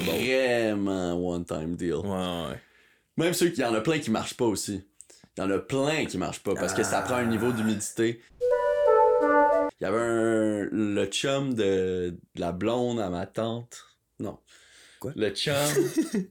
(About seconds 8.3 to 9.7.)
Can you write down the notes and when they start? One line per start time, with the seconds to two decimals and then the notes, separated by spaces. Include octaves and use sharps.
8.41 B4
8.51 B4 D5
8.86 A4 B4
9.21 D4 D5
9.31 B4
9.40 D5
9.51 E5